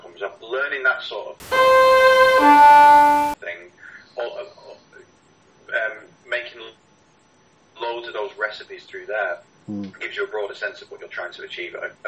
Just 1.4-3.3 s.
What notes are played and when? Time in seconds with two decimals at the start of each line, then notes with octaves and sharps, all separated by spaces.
1.52 C5
2.40 D4